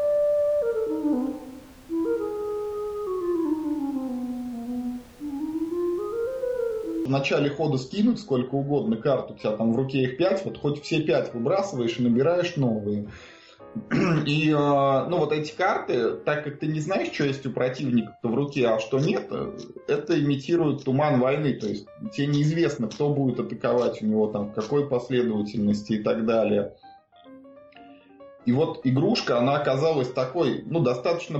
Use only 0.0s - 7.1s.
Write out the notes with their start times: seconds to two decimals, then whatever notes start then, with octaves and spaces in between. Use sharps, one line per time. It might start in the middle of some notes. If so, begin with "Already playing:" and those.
Already playing: D5
0.62 A#4
0.74 A4
0.88 D#4
1.03 D4
1.13 B3
1.22 C4
1.90 E4
2.05 A#4
2.19 G#4
3.07 F#4
3.21 F4
3.35 E4
3.45 D4
3.50 D#4
3.64 D4
3.79 C#4
3.94 C4
4.08 B3
4.53 A#3
4.66 B3
5.20 D4
5.30 C#4
5.40 D#4
5.54 E4
5.69 F4
5.98 G#4
6.13 A#4
6.27 C5
6.42 B4
6.57 A#4
6.71 A4
6.85 E4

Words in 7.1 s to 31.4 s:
в начале хода скинуть сколько угодно карт, у тебя там в руке их 5, вот хоть все 5 выбрасываешь и набираешь новые. И, э, ну, вот эти карты, так как ты не знаешь, что есть у противника в руке, а что нет, это имитирует туман войны. То есть тебе неизвестно, кто будет атаковать у него там, в какой последовательности и так далее. И вот игрушка, она оказалась такой, ну, достаточно